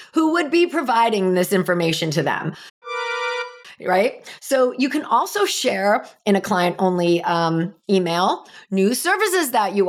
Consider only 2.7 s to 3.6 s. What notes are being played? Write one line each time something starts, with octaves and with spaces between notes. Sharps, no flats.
A#4 B4 D6